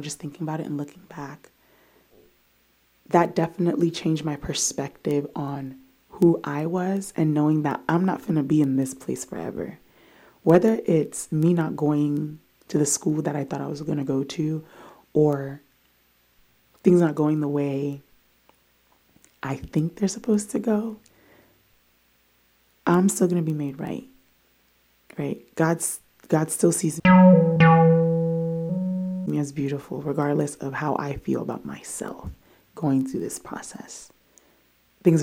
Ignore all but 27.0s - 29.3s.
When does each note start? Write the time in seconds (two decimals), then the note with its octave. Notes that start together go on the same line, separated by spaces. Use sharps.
27.05 F#3
27.33 E3
27.60 E3
28.69 F#3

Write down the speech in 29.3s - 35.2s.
me as beautiful regardless of how I feel about myself going through this process things